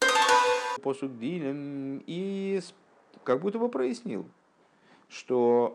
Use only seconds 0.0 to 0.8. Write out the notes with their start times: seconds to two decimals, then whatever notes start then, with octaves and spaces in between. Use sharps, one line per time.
0.02 C5
0.08 D#6
0.15 A5
0.22 C#6
0.29 B4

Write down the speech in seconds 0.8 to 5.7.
посудилем и как будто бы прояснил, что,